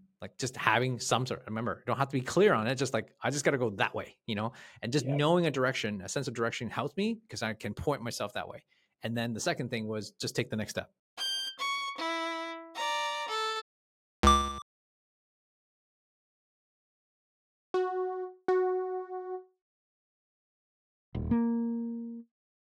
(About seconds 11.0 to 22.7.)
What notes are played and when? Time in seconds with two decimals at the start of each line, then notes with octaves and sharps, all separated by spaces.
11.18 G6
11.59 C#6
11.97 E4
12.75 D5 A#5
13.28 A4
14.23 C#2 D6
17.74 F#4
18.48 F#4
21.15 D#1
21.31 A#3